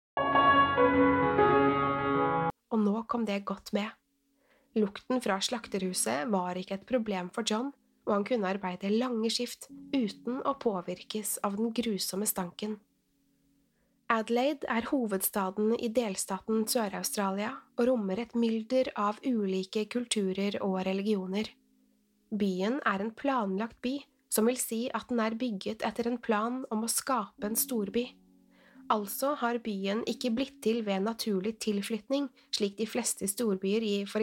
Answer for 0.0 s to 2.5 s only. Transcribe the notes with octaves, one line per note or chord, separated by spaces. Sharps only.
C#3 C#5
C#4 C#5
F#2
C#4
C#4 B4
F#2
C#3
C#3
C#4 G#4
C#4
C#4
C#4
C#4
E3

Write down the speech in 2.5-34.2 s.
og nå kom det godt med. Lukten fra slakterhuset var ikke et problem for John, og han kunne arbeide lange skift uten å påvirkes av den grusomme stanken. Adelaide er hovedstaden i delstaten Sør-Australia og rommer et mylder av ulike kulturer og religioner. Byen er en planlagt by som vil si at den er bygget etter en plan om å skape en storby. Altså har byen ikke blitt til ved naturlig tilflytning, slik de fleste storbyer i for